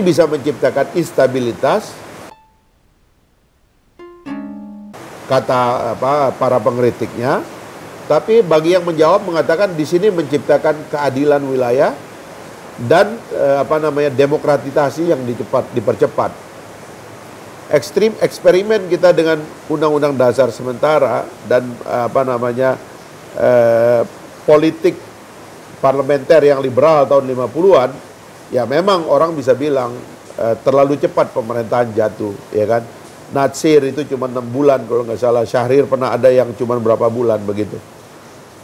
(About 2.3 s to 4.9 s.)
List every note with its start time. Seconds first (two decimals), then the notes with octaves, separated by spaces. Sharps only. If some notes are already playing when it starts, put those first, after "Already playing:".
2.31 A5
3.99 F4
4.26 G#3 A#3 C#4 D4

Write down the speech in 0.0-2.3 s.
bisa menciptakan instabilitas